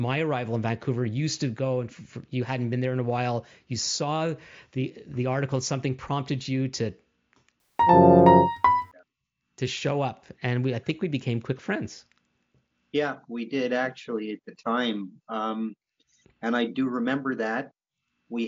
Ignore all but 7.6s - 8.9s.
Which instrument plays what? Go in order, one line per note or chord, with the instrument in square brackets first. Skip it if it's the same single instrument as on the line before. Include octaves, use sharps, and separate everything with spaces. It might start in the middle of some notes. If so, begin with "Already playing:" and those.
[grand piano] A#5
[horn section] F#2 C#3 F3 [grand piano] A5
[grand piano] A#5
B5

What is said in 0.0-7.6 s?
my arrival in Vancouver. Used to go and f- you hadn't been there in a while. You saw the the article. Something prompted you to